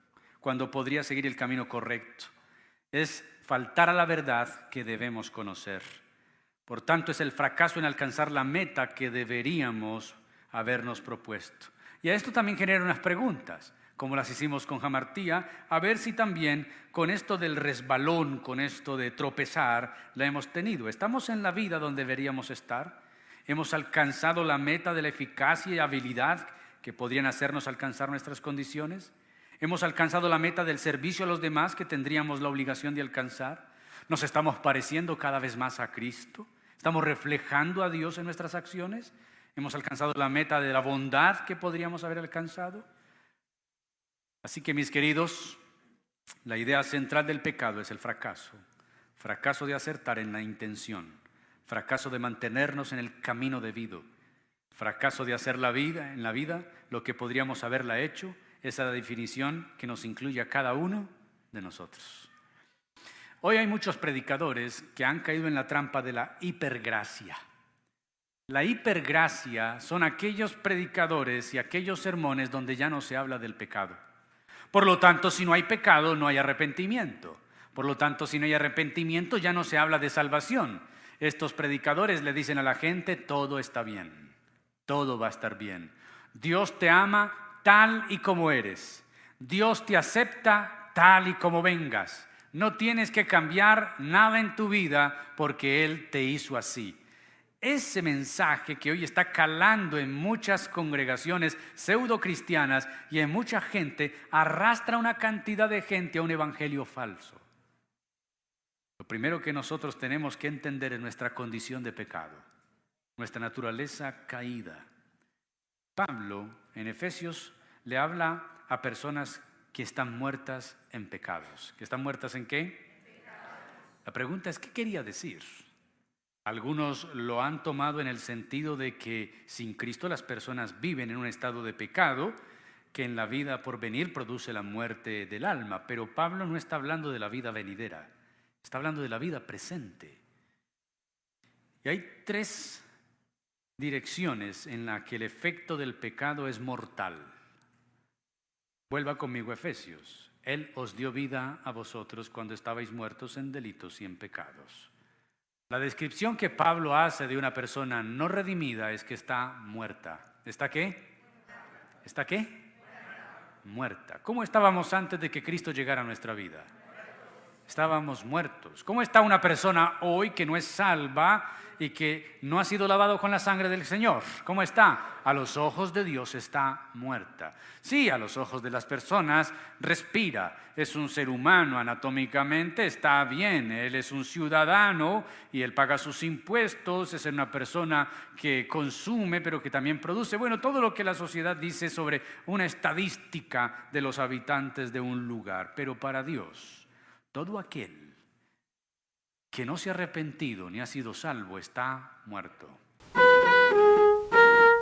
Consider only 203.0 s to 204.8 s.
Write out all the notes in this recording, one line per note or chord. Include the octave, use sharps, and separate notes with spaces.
B4
B4
G#4
A#4